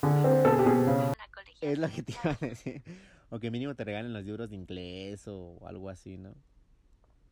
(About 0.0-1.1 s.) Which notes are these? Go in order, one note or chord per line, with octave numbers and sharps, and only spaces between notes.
D3 G#4
C4
B2 A4
G#4
G4
B2 G#4
C#3